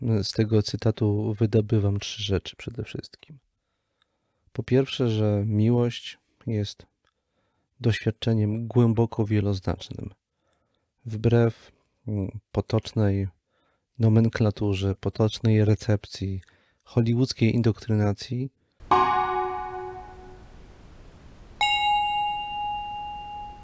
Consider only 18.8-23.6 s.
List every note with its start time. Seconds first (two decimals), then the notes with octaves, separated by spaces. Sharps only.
18.91 F#4 F#5 G#5 A#5 C6 D6
21.61 G#5 F7